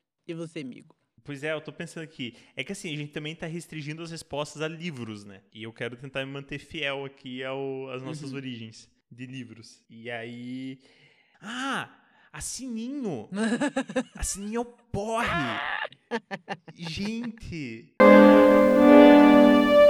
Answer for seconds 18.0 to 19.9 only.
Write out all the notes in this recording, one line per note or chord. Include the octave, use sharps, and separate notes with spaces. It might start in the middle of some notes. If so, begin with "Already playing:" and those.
Already playing: G#3 B3 D4 C5
G#3 B3 D4 D5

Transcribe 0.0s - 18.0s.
E você, amigo? Pois é, eu tô pensando aqui. É que assim, a gente também tá restringindo as respostas a livros, né? E eu quero tentar me manter fiel aqui ao, às nossas origens de livros. E aí. Ah! A Sininho! A Sininho é o porre! Gente!